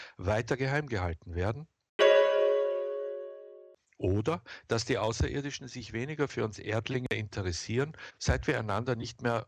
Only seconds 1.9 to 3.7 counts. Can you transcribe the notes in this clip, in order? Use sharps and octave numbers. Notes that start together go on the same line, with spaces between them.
F#4 G#4 C5 C#5 D#5 C#6